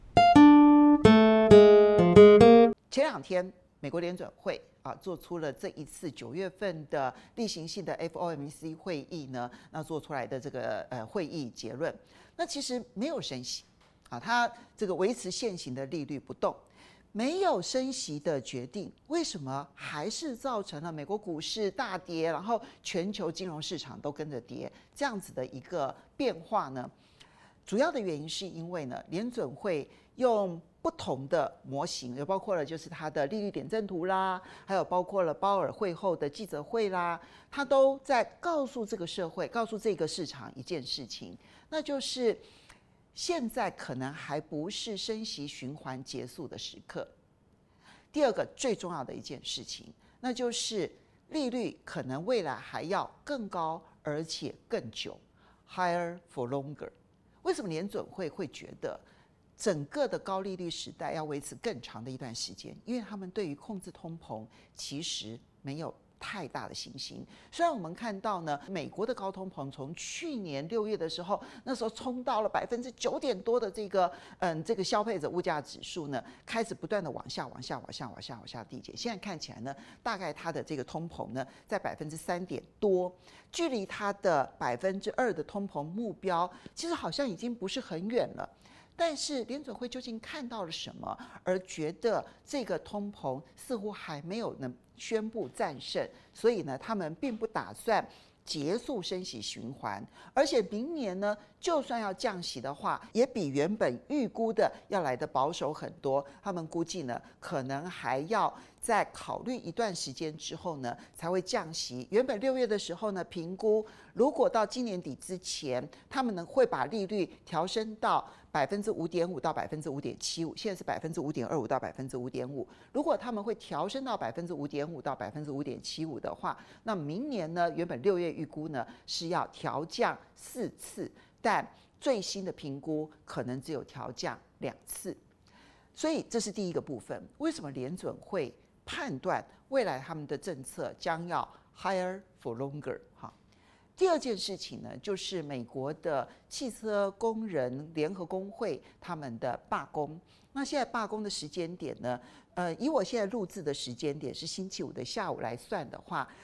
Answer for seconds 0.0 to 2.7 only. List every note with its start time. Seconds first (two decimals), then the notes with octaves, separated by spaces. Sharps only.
0.17 F5
0.36 D4
1.05 A3
1.51 G#3
1.99 F3
2.16 G#3
2.41 A#3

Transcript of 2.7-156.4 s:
前两天美国联准会 做出了这一次九月份的例行性的 FOMC 会议呢，那做出来的这个呃会议结论，那其实没有升息。啊，它这个维持现行的利率不动，没有升息的决定，为什么还是造成了美国股市大跌，然后全球金融市场都跟着跌这样子的一个变化呢？主要的原因是因为呢，联准会用不同的模型，也包括了就是它的利率点阵图啦，还有包括了鲍尔会后的记者会啦，它都在告诉这个社会，告诉这个市场一件事情，那就是。现在可能还不是升息循环结束的时刻。第二个最重要的一件事情，那就是利率可能未来还要更高，而且更久，higher for longer。为什么联准会会觉得整个的高利率时代要维持更长的一段时间？因为他们对于控制通膨其实没有。太大的信心。虽然我们看到呢，美国的高通膨从去年六月的时候，那时候冲到了百分之九点多的这个，嗯，这个消费者物价指数呢，开始不断的往下、往下、往下、往下、往下递减。现在看起来呢，大概它的这个通膨呢，在百分之三点多，距离它的百分之二的通膨目标，其实好像已经不是很远了。但是联准会究竟看到了什么，而觉得这个通膨似乎还没有能宣布战胜，所以呢，他们并不打算结束升息循环，而且明年呢，就算要降息的话，也比原本预估的要来的保守很多。他们估计呢，可能还要。在考虑一段时间之后呢，才会降息。原本六月的时候呢，评估如果到今年底之前，他们呢会把利率调升到百分之五点五到百分之五点七五，现在是百分之五点二五到百分之五点五。如果他们会调升到百分之五点五到百分之五点七五的话，那明年呢，原本六月预估呢是要调降四次，但最新的评估可能只有调降两次。所以这是第一个部分。为什么联准会？判断未来他们的政策将要 higher for longer 哈。第二件事情呢，就是美国的汽车工人联合工会他们的罢工。那现在罢工的时间点呢，呃，以我现在录制的时间点是星期五的下午来算的话，